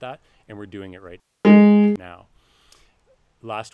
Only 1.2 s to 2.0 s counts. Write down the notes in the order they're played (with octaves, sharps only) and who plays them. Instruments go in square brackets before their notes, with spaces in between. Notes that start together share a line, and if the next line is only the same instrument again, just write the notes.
[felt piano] G#3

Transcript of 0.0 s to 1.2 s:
that, and we're doing it right